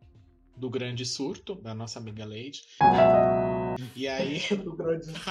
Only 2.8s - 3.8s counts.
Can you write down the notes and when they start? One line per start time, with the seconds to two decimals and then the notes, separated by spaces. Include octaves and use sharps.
2.81 C#2 B2 F#3 G#5
2.98 E5
3.14 D#5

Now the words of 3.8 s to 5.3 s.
E aí do grande